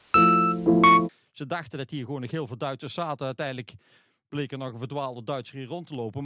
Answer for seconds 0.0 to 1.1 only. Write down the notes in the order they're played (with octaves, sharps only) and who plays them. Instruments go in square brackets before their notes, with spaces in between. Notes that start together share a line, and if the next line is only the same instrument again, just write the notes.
[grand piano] F3 A3 E4 [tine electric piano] E6
[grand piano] F3 A3 E4
[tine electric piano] C#6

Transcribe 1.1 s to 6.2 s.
ze dachten dat hier gewoon nog heel veel Duitsers zaten. Uiteindelijk bleek er nog een verdwaalde Duitser hier rond te lopen.